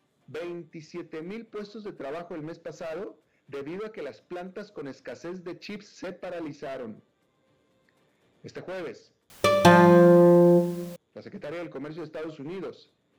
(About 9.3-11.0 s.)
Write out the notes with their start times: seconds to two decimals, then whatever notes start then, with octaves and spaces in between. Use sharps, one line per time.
9.44 D5
9.65 F3